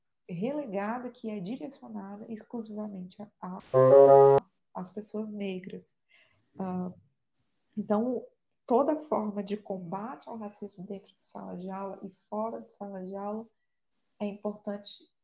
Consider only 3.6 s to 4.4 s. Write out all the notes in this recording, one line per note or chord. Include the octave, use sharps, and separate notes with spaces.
C3
C#3
C#3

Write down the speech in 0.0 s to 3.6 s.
relegada, que é direcionada exclusivamente